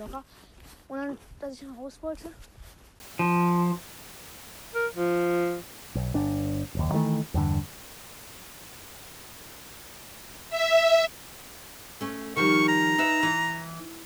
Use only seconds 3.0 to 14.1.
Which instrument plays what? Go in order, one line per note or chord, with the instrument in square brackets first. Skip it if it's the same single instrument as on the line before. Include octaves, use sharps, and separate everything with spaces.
[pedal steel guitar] F3
[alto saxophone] A#4
F3
[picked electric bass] B1
G1 D4
F#1 D#2
D#3 E3 G3 A3
E2 G2 D3
[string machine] E5
[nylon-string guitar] A3 C#4
[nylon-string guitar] D#3 F3 G3 [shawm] C#6
[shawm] A#5
[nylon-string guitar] D#4 B4 E5
E3